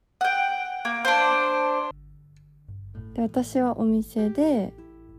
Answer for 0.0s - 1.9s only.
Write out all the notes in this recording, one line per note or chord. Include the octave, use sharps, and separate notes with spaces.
F#5 G5
A#3
D4 C5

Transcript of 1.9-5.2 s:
で私はお店で